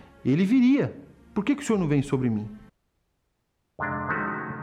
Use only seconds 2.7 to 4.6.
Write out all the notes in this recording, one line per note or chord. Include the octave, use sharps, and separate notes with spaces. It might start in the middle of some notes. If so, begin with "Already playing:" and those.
F2 C3 G#3 D4
D#3 F3 G#3 A3 C#4 F#4